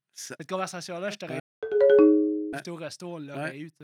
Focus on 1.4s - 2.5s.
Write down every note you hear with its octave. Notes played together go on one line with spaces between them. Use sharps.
A4
G#4
C#5
G#4
D#4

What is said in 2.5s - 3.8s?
invité au resto, on l'aurait eu. tu.